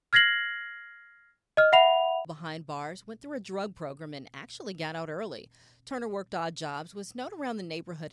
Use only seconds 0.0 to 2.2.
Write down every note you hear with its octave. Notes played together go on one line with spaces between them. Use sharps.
F6 G#6 A#6 C7 F#7
D#5 F6
E5 F#5 B5 F7